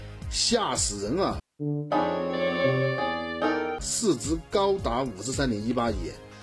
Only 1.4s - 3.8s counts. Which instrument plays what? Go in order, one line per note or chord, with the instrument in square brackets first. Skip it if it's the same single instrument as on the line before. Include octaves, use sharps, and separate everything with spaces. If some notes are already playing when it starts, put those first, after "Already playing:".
[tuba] D3
[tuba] F2 [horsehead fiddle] C4 C#5 [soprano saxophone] D4 [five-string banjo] D#4 G#4 B5
[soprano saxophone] D5
[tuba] C3
[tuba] E2 [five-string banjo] G#4
[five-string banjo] D#4 A4 A#4 [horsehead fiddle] G5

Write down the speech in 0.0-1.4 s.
吓死人啊！